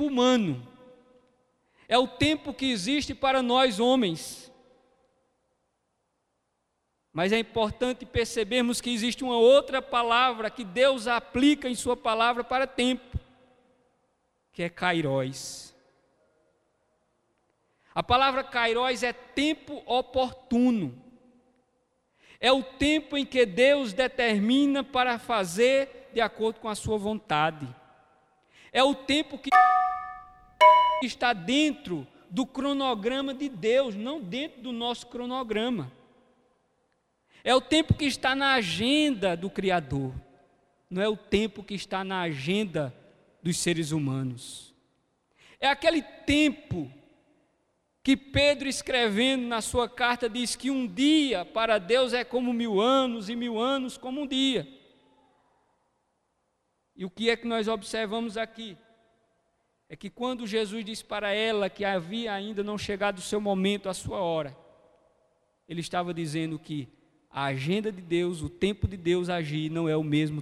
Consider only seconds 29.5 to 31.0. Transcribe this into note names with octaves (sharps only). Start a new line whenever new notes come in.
F#5 D6 D#6 A6
D#5 B5 C#7